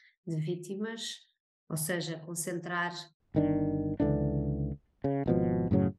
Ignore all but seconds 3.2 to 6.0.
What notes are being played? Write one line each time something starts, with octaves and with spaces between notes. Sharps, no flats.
G1 D#3 D4
C#2 D3 E3 D4
C#3
G#1 B2 F3
F#2 A2 C#3 F#3